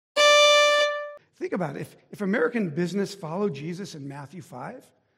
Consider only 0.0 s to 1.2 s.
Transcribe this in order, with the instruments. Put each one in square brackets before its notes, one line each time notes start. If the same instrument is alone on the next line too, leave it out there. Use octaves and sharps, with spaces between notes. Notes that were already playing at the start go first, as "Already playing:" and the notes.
[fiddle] D5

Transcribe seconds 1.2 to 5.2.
think about it. If, if American business followed Jesus in Matthew 5,